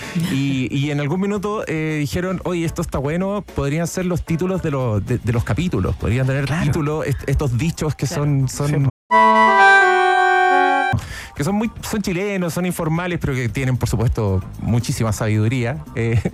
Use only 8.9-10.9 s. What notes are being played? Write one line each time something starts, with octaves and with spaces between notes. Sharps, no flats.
A3 B5
B5
G4
G5
F#4
F#4
C#4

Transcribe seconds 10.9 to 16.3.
Que son muy son chilenos, son informales, pero que tienen, por supuesto, muchísima sabiduría eh,